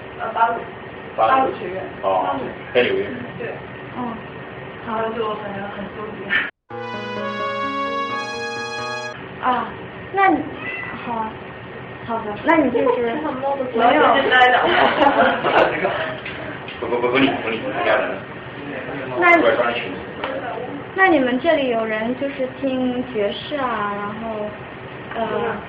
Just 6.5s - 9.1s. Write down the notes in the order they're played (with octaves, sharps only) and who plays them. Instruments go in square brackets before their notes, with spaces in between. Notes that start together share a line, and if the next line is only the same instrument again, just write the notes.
[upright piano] A#2 [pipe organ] B4
[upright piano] G#3
[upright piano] G#3 [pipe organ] C#5
[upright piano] G#3
C#4
A#3
[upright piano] B2 [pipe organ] G#5
[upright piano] A#3
B2
B2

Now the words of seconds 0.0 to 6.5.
呃，八五，八八五学院。哦，在纽约。对，嗯，然后就反正很纠结。